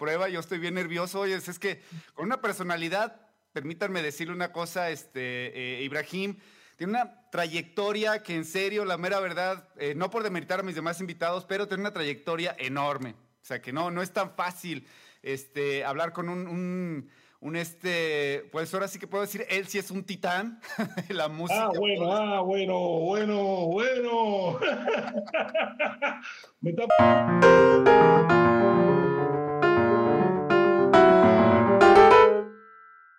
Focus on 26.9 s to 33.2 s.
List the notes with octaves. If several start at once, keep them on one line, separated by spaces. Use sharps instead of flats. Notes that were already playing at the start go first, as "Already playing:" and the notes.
Already playing: D#5 F5
A#2
A#2
F3
C3 A#4 C5
C3
C3
G#3 G#4 A#4
E3
E3
A#2 F4
A#2
G3
F3
C#3
C#3
D3
D3
D3
G#3 F4
A#2
G#3
D3
F#3
D3
G3 F4
G3
C3
F#3 E4 F#4
F#3
A2
A#2
A#2
G3
G#3 F4 G4
G#3 G4 A4
G#3 A4 B4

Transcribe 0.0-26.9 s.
prueba. Yo estoy bien nervioso. Oye, es que con una personalidad, permítanme decirle una cosa, este, eh, Ibrahim, tiene una trayectoria que en serio, la mera verdad, eh, no por demeritar a mis demás invitados, pero tiene una trayectoria enorme. O sea que no, no es tan fácil este, hablar con un, un, este, pues ahora sí que puedo decir, él sí es un titán la música. Ah, bueno, ah, bueno, bueno, bueno. me está